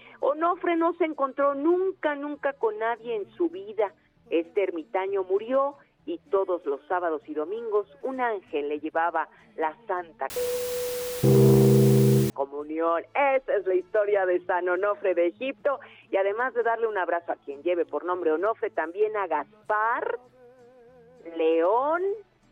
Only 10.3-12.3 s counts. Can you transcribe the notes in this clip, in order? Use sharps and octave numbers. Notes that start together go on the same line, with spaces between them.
B4
C3 G#3 E4 G4 A#4 B4